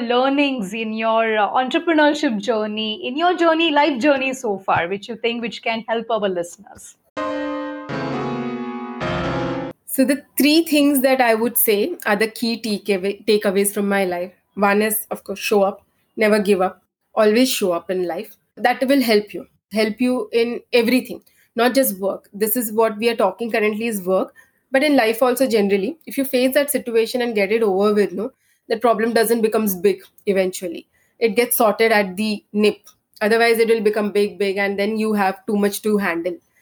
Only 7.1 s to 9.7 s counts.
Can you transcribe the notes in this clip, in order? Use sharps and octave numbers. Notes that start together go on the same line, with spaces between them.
D4 C5 D#5
C#3 E3 A3 C4
A#3 B3 F#4 G#4
G1 C2 F3 D#5
C3 E3 F3 C4 C#4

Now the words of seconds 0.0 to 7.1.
learnings in your uh, entrepreneurship journey, in your journey, life journey so far, which you think which can help our listeners.